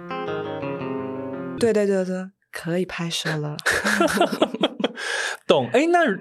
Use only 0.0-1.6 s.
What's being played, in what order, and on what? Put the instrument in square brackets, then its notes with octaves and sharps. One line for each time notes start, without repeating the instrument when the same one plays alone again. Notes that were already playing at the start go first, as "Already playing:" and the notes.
Already playing: [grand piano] F3
[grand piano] G#3 [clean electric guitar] C4
[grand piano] G#2 [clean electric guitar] D#3
[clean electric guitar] D#3 [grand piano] C#4
[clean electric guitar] C#3 [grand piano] F3
[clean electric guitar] C3 [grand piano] G#3
[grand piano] G#2
C#4
F3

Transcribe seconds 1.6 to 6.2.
对对对对，可以拍摄了。懂哎，那